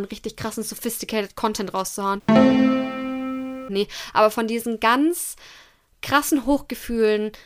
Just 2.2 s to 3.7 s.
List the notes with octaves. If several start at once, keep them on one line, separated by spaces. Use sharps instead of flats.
A3
C4